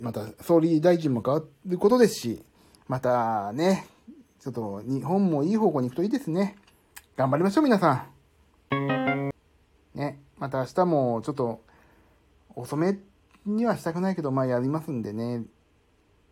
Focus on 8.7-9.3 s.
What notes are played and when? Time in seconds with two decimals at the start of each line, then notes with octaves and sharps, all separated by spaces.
8.72 C#3 C#5
8.89 C4 D#5
9.07 C#3 F5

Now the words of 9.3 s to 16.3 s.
ん。ね。また明日もちょっと遅めにはしたくないけど、まあやりますんでね。